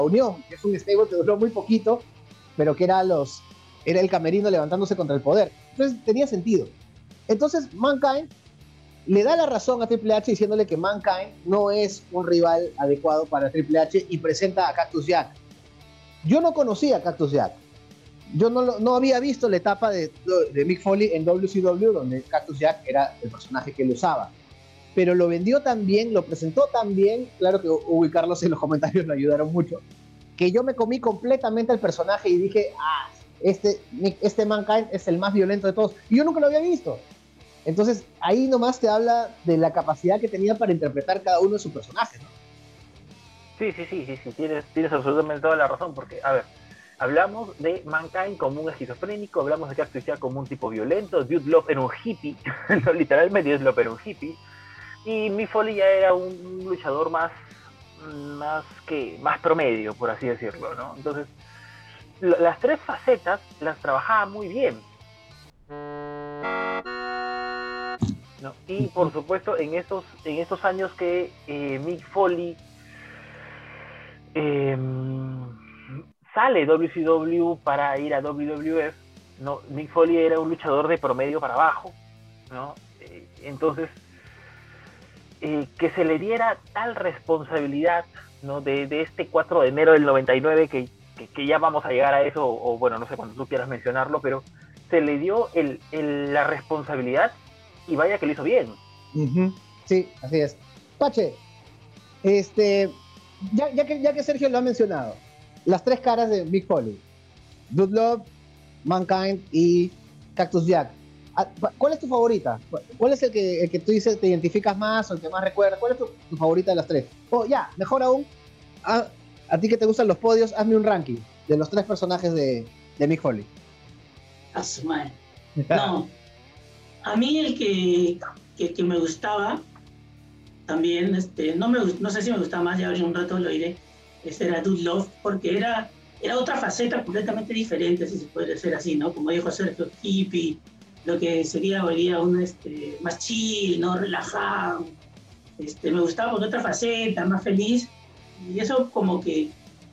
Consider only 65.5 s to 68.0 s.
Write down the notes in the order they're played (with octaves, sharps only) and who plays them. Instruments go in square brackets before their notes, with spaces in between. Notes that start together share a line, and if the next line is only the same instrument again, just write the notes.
[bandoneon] D3
F#3 A#3 C#4 A#4 E5 F5
B3 F#4 F6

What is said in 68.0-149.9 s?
y por supuesto, en estos, en estos años que eh, Mick Foley em, sale WCW para ir a WWF, ¿no? Mick Foley era un luchador de promedio para abajo, ¿no? Eh, entonces, eh, que se le diera tal responsabilidad ¿no? de, este 4 de enero del 99, que, que, ya vamos a llegar a eso, o, bueno, no sé cuando tú quieras mencionarlo, pero se le dio el, la responsabilidad y vaya que lo hizo bien. Sí, así es. Pache, este, ya, ya, que, ya que Sergio lo ha mencionado, las tres caras de Big Foley, Dude Love, Mankind y Cactus Jack. Ah, ¿Cuál es tu favorita? ¿Cuál es el que, el que tú dices te identificas más o el que más recuerdas? ¿Cuál es tu, favorita de las tres? O ya, mejor aún, a, ti que te gustan los podios, hazme un ranking de los tres personajes de, de Mick Foley. No, a mí el que, que, me gustaba también, este, no, me, no sé si me gustaba más, ya ahora un rato lo diré, este era Dude Love, porque era, era otra faceta completamente diferente, si se puede decir así, ¿no? Como dijo Sergio, hippie, lo que sería hoy un este, más chill, ¿no? Relajado. Este, me gustaba por otra faceta, más feliz. Y eso como que,